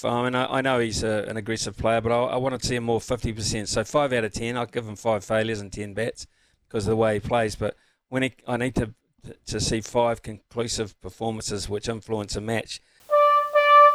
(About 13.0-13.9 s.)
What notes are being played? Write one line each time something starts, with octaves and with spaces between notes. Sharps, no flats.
D5
D5